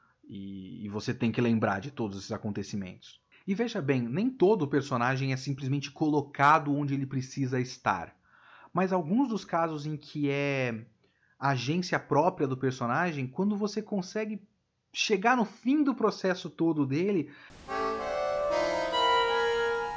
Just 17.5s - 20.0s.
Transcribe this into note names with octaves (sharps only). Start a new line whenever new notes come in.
A3 C#4 G4
C5 D5 E5 F#5
F3 D#4 E4
C4 A#4 B5
A#3 G#5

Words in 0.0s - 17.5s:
E, e você tem que lembrar de todos esses acontecimentos. E veja bem, nem todo personagem é simplesmente colocado onde ele precisa estar. Mas alguns dos casos em que é agência própria do personagem, quando você consegue chegar no fim do processo todo dele,